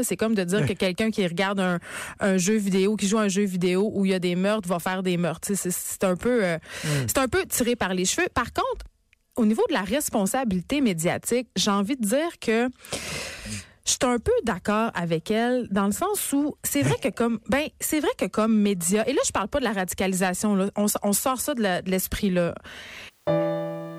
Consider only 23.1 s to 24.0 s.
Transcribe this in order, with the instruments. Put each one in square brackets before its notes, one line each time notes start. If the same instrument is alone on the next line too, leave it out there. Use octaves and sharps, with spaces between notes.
[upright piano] E3 D5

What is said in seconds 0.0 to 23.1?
C'est comme de dire que quelqu'un qui regarde un, un, jeu vidéo, qui joue un jeu vidéo où il y a des meurtres, va faire des meurtres. C'est un peu, euh, c'est un peu tiré par les cheveux. Par contre, au niveau de la responsabilité médiatique, j'ai envie de dire que je suis un peu d'accord avec elle dans le sens où c'est vrai que comme ben c'est vrai que comme média et là je parle pas de la radicalisation là, on, on sort ça de l'esprit là